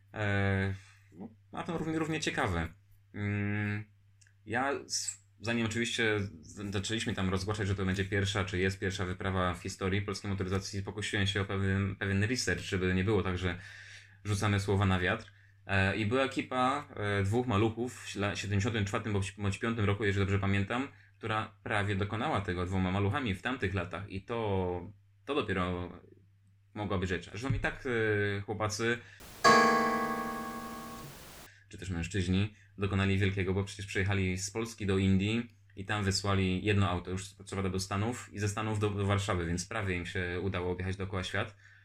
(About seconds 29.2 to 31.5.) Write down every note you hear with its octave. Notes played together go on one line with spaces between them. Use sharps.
D#3 E3 A3 A#3 G#4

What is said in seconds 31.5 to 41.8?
czy też mężczyźni, dokonali wielkiego, bo przecież przejechali z Polski do Indii i tam wysłali jedno auto już co prawda do Stanów i ze Stanów do, do Warszawy, więc prawie im się udało objechać dookoła świat.